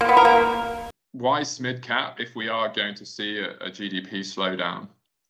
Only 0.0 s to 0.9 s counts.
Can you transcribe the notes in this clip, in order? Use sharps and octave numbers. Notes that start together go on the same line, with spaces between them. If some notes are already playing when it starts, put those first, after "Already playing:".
A#3
B3
A#4
A#3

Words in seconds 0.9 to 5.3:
why SMID cap if we are going to see a, a GDP slowdown?